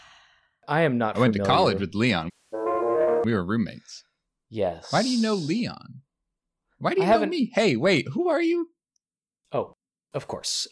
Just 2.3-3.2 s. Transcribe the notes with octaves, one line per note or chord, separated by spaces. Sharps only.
A2
F4
A#2
D#3
A#3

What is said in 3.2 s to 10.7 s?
We were roommates. Yes. Why do you know Leon? Why do you I know me? Hey, wait, who are you? Oh, of course.